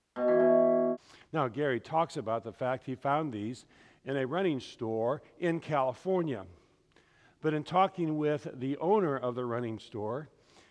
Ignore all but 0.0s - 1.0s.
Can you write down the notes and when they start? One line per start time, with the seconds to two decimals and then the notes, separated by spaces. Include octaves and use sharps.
0.16 B2
0.28 E3
0.40 B2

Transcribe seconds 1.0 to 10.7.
Now, Gary talks about the fact he found these in a running store in California. But in talking with the owner of the running store,